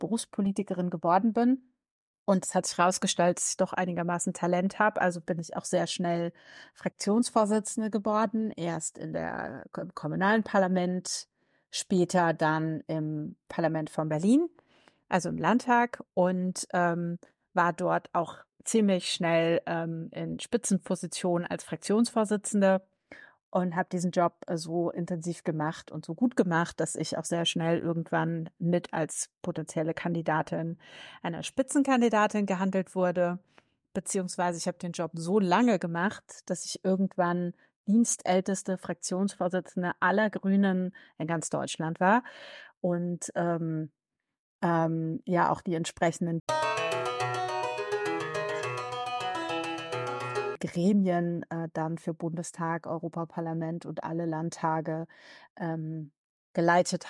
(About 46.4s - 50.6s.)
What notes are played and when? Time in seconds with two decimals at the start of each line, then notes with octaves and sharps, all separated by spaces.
46.49 D#4
46.62 A3
46.77 E3
46.92 B2
47.05 B3
47.20 B2
47.34 F#4
47.48 D#4
47.63 B4
47.78 G#3
47.92 G#3
48.06 E3
48.20 D#3
48.35 G#3
48.49 D#3
48.63 B2
48.77 B3
48.92 B3
49.06 B3
49.20 F#3
49.35 E4
49.49 E3
49.64 E3
49.78 E3
49.92 B2
50.07 C#4
50.20 B2
50.35 G#3